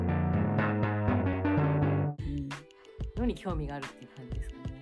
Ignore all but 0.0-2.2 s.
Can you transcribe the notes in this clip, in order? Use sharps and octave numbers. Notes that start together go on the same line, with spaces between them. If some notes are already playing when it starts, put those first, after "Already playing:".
Already playing: F2 A#3
D3
G#2
G#2
G#2
F#2 B3
C#4
F#2
D4
D3
C#4
G2 C#4